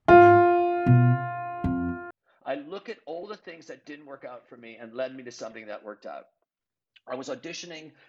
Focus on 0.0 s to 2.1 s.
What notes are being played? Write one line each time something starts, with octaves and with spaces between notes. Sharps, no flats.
G#2 F4
B2
F2